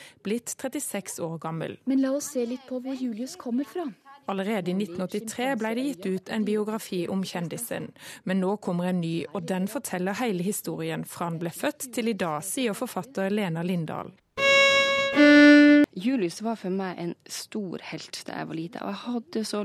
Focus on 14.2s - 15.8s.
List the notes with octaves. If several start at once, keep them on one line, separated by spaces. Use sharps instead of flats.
C#5
D4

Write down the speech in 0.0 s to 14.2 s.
blitt 36 år gammel. Men la oss se litt på hvor Julius kommer fra. Allerede i 1983 ble det gitt ut en biografi om kjendisen. Men nå kommer en ny, og den forteller hele historien fra han ble født til i dag, sier forfatter Lena Lindahl.